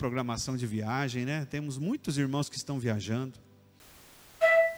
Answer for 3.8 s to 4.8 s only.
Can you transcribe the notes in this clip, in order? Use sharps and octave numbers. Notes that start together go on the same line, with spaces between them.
E5